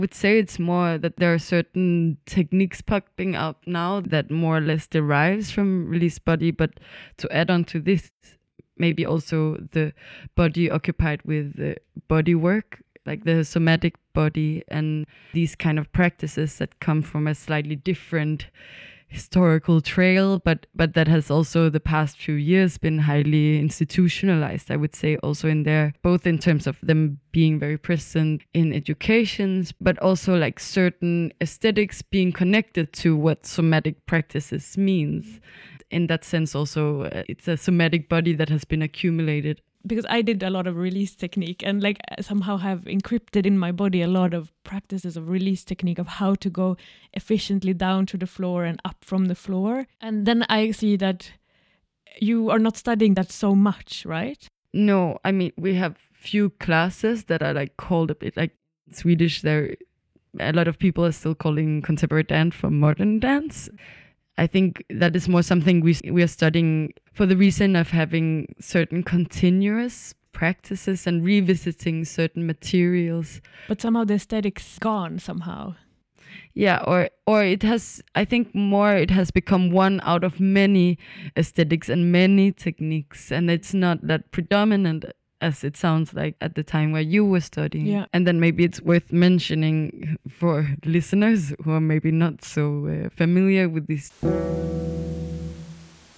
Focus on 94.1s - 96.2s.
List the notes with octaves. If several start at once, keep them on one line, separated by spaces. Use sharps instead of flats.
D#2 E3 F#3